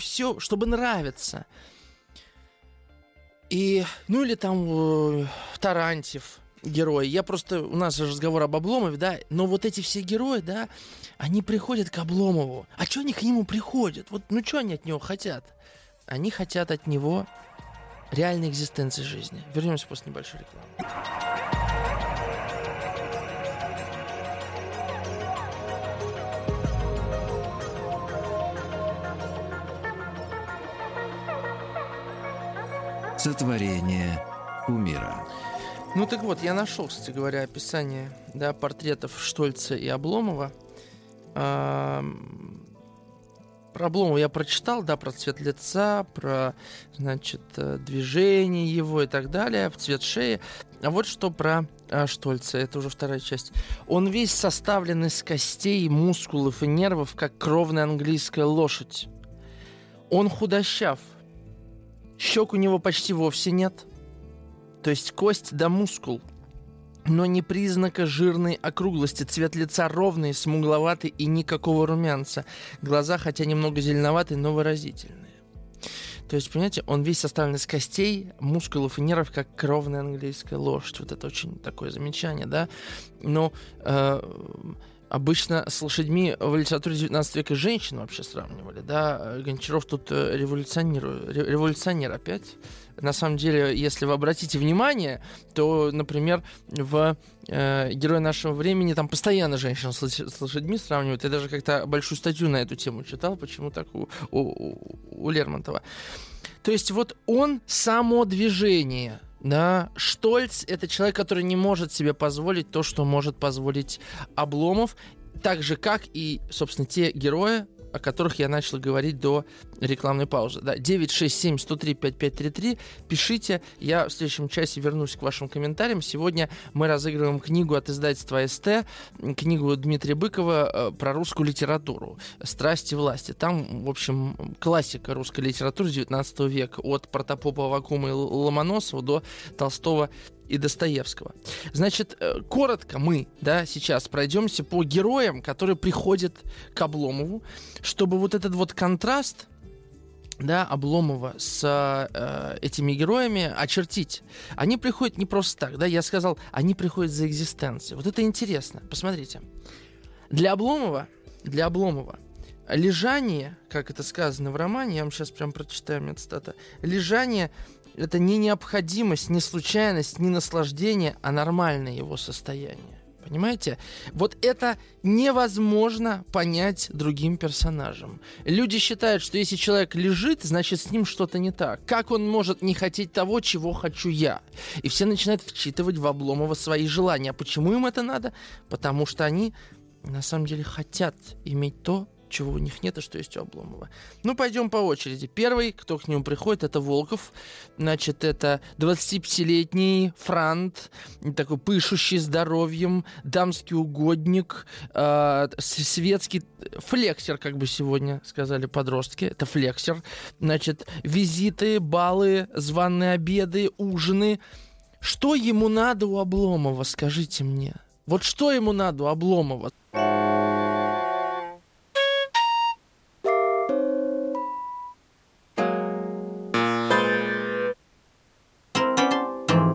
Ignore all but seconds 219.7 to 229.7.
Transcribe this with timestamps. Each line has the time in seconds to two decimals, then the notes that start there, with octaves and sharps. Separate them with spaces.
219.94 G#2 F3 F#4 C#5 E5 F#5
221.95 C#5
222.35 A#5
223.24 G4 A#4 E5 F5 D6 C7
223.69 C4 D#4 C5 C#5
224.35 B5
225.58 F#3 G#3 A#3
226.54 A#2
226.90 G#3 B4 C5 G6 A6
228.75 C4 E4 A#4
228.97 B3 C#4 C5 D5 G5 B5
229.11 G4 A5 C6
229.48 F2 G#2 E3 C4 G4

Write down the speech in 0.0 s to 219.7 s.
все, чтобы нравиться. И, ну или там э, Тарантьев, герой. Я просто... У нас же разговор об Обломове, да? Но вот эти все герои, да, они приходят к Обломову. А что они к нему приходят? Вот, ну что они от него хотят? Они хотят от него реальной экзистенции жизни. Вернемся после небольшой рекламы. Сотворение умира. Ну так вот, я нашел, кстати говоря, описание да, портретов Штольца и Обломова. Про Обломова я прочитал, да, про цвет лица, про, значит, э, движение его и так далее, цвет шеи. А вот что про а, Штольца, это уже вторая часть. Он весь составлен из костей, мускулов и нервов, как кровная английская лошадь. Он худощав. Щек у него почти вовсе нет. То есть кость да мускул– но не признака жирной округлости. Цвет лица ровный, смугловатый и никакого румянца. Глаза, хотя немного зеленоватые, но выразительные. То есть, понимаете, он весь составлен из костей, мускулов и нервов, как кровная английская лошадь. Вот это очень такое замечание, да. Но э, Обычно с лошадьми в литературе 19 века женщин вообще сравнивали, да. Гончаров тут э, революционер, революционер опять. На самом деле, если вы обратите внимание, то, например, в э, «Герой нашего времени» там постоянно женщин с, с лошадьми сравнивают. Я даже как-то большую статью на эту тему читал, почему так у, у, у Лермонтова. То есть вот он само движение, да, Штольц. Это человек, который не может себе позволить то, что может позволить Обломов, так же как и, собственно, те герои, о которых я начал говорить до рекламной паузы. Да, 967-103-5533. Пишите. Я в следующем часе вернусь к вашим комментариям. Сегодня мы разыгрываем книгу от издательства СТ, книгу Дмитрия Быкова э, про русскую литературу «Страсти власти». Там, в общем, классика русской литературы 19 века. От Протопопа Вакума и Ломоносова до Толстого и Достоевского. Значит, э, коротко мы, да, сейчас пройдемся по героям, которые приходят к Обломову, чтобы вот этот вот контраст, да, Обломова с э, этими героями очертить. Они приходят не просто так, да, я сказал, они приходят за экзистенцией. Вот это интересно, посмотрите. Для Обломова, для Обломова лежание, как это сказано в романе, я вам сейчас прям прочитаю метастата, лежание это не необходимость, не случайность, не наслаждение, а нормальное его состояние. Понимаете? Вот это невозможно понять другим персонажам. Люди считают, что если человек лежит, значит с ним что-то не так. Как он может не хотеть того, чего хочу я? И все начинают вчитывать в Обломова свои желания. А почему им это надо? Потому что они на самом деле хотят иметь то, чего у них нет и что есть у Обломова. Ну, пойдем по очереди. Первый, кто к нему приходит, это Волков. Значит, это 25-летний франт, такой пышущий здоровьем, дамский угодник, э, светский флексер, как бы сегодня сказали подростки. Это флексер. Значит, визиты, балы, званые обеды, ужины. Что ему надо у Обломова, скажите мне? Вот что ему надо Обломова?